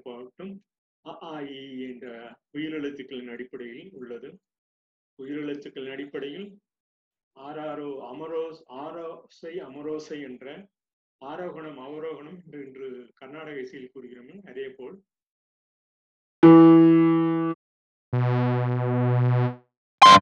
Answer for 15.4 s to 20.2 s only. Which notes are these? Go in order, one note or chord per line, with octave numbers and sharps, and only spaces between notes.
E3
B2
G2 C6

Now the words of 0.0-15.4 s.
பாட்டும் அ ஆ இ என்ற உயிரெழுத்துக்களின் அடிப்படையில் உள்ளது. உயிரெழுத்துக்களின் அடிப்படையில் ஆறாரோ அமரோஸ் ஆரோசை அமரோசை என்ற ஆரோகணம் அவரோகணம் என்று இன்று கர்நாடக இசையில் கூறுகிறோம். அதே போல்